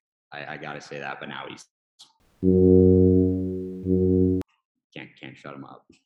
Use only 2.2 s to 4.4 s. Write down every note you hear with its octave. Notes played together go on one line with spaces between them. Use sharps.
F#2
F#2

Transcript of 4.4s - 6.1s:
can't can't shut him up.